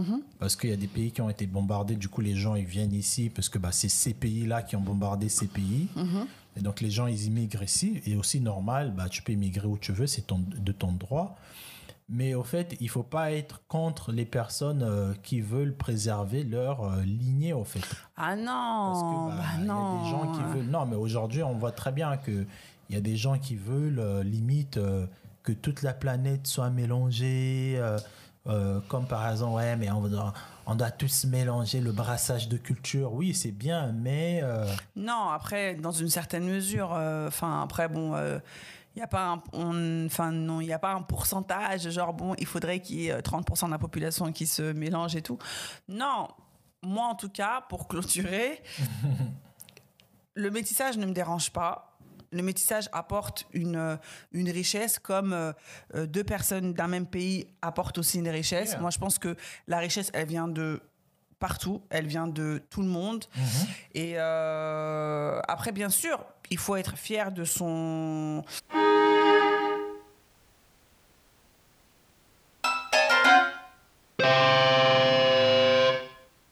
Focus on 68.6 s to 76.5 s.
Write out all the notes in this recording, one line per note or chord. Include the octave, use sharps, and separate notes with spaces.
D#4 G#4
E6
C#5 D#5 G#5 A5
A#4 C5 A5
C#4 F4 F#5 G6
C5 E5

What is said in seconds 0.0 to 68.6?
parce qu'il y a des pays qui ont été bombardés, du coup les gens ils viennent ici parce que bah, c'est ces pays-là qui ont bombardé ces pays. Et donc les gens ils immigrent ici et aussi normal, bah, tu peux immigrer où tu veux, c'est ton, de ton droit. Mais au fait, il faut pas être contre les personnes euh, qui veulent préserver leur euh, lignée au fait. Ah Parce non, que bah, bah, il y non. a des gens qui veulent. Non, mais aujourd'hui, on voit très bien que il y a des gens qui veulent euh, limite euh, que toute la planète soit mélangée. euh, euh, comme par exemple, ouais, mais on doit, on doit tous mélanger le brassage de culture. Oui, c'est bien, mais Non, après, dans une certaine mesure, enfin, après, bon, il n'y a pas un, on- enfin, non, il y a pas un pourcentage, genre, bon, il faudrait qu'il y ait euh, 30% de la population qui se mélange et tout. Non, moi, en tout cas, pour clôturer, le métissage ne me dérange pas. Le métissage apporte une, euh, une richesse comme euh, euh, deux personnes d'un même pays apportent aussi une richesse. Yeah. Moi, je pense que la richesse, elle vient de partout, elle vient de tout le monde. Et euh, après, bien sûr, il faut être fier de son,